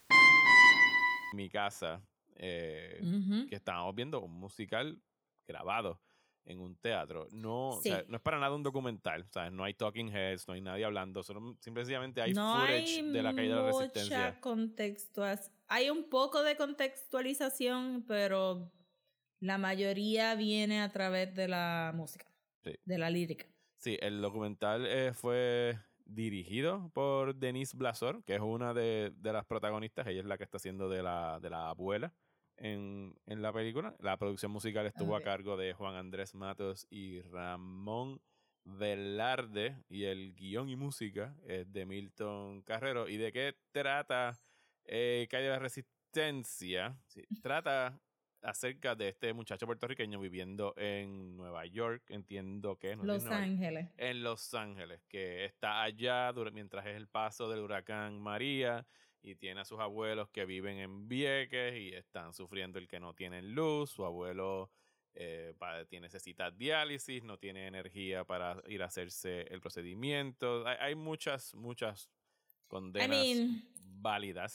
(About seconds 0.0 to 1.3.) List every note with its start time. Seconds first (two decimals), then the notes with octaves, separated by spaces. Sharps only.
0.11 C6
0.46 B5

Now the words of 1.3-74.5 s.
mi casa. eh, que estábamos viendo un musical grabado en un teatro. No, o Sí. sea, no es para nada un documental. Sea, no hay talking heads, no hay nadie hablando. Solo, simplemente hay no footage hay de la caída de la resistencia. Hay un poco de contextualización, pero la mayoría viene a través de la música, Sí. de la lírica. Sí, el documental eh, fue dirigido por Denise Blasor, que es una de, de las protagonistas. Ella es la que está haciendo de la, de la abuela en, en la película. La producción musical estuvo a cargo de Juan Andrés Matos y Ramón Velarde. Y el guion y música es de Milton Carrero. ¿Y de qué trata eh, Calle de la Resistencia? Sí, trata acerca de este muchacho puertorriqueño viviendo en Nueva York, entiendo que no Los Ángeles. en Los Ángeles, que está allá mientras es el paso del huracán María y tiene a sus abuelos que viven en Vieques y están sufriendo el que no tienen luz, su abuelo eh, necesita diálisis, no tiene energía para ir a hacerse el procedimiento, hay, hay muchas, muchas condenas mean, válidas.